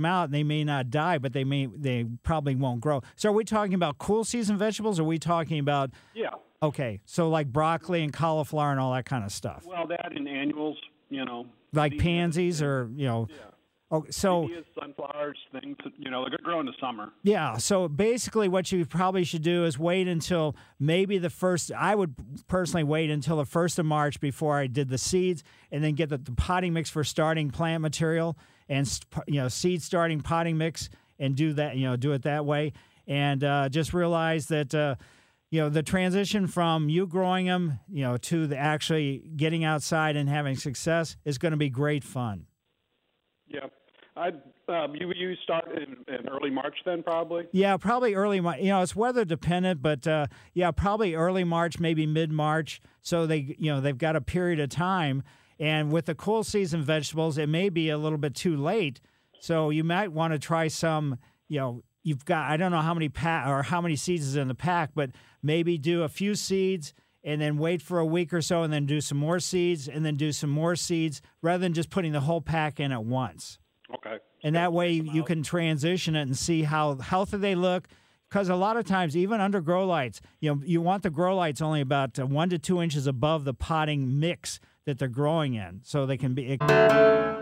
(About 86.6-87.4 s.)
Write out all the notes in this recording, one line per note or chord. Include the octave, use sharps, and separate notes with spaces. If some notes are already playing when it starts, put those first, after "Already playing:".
Already playing: E2 D3
F#3 A3
A3 C#4